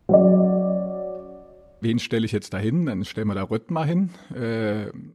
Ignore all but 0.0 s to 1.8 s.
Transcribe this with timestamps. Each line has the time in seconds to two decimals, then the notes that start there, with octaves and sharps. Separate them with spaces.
0.09 F#3 C#4 D5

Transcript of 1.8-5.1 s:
Wen stelle ich jetzt dahin? Dann stellen wir da Röttmar hin. Äh,